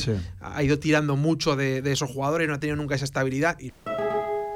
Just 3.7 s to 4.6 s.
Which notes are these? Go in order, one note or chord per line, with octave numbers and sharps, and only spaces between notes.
E5
G#4
G#4